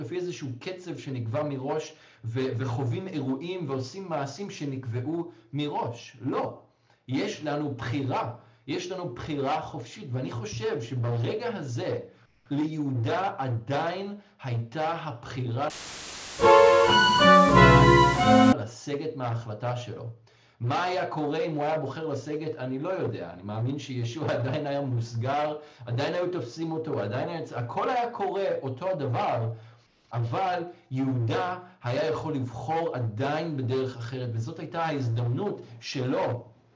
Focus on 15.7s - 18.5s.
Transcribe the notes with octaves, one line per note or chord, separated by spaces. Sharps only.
F4 A4 A#4 C#5
B5 F#6
F#3 C#4 D5
B1 C#3 F4 B4 E5
F4 B5
A2 C4 F#5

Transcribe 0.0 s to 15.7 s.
לפי איזשהו קצב שנקבע מראש ו- וחווים אירועים ועושים מעשים שנקבעו מראש. לא. יש לנו בחירה, יש לנו בחירה חופשית, ואני חושב שברגע הזה, ליהודה עדיין הייתה הבחירה